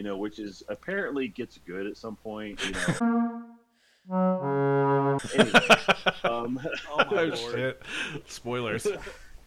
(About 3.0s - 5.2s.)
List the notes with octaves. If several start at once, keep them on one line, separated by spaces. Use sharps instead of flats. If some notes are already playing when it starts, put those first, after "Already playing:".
Already playing: A#3
F#3
C#3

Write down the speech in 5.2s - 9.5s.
anyway, um, Oh my lord. shit. Spoilers.